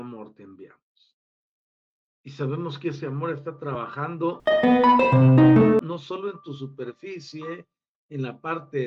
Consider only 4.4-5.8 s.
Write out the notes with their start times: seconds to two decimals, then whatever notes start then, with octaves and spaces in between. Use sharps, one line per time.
4.47 D#5
4.63 B3
4.84 B5
4.99 C5
5.12 C3
5.38 D#4
5.56 A3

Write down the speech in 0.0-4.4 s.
amor te enviamos. Y sabemos que ese amor está trabajando